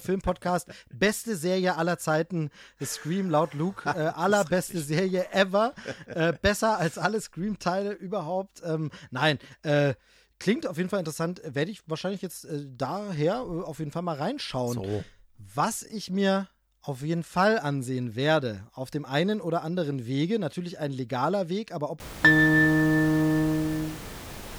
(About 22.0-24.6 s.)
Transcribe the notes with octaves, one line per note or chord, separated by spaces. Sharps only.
D#3 A6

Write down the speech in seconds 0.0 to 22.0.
Filmpodcast. Beste Serie aller Zeiten. Scream laut Luke. Äh, allerbeste Serie ever. Äh, besser als alle Scream-Teile überhaupt. Ähm, nein, äh, klingt auf jeden Fall interessant. Werde ich wahrscheinlich jetzt äh, daher äh, auf jeden Fall mal reinschauen. So. Was ich mir auf jeden Fall ansehen werde. Auf dem einen oder anderen Wege. Natürlich ein legaler Weg, aber ob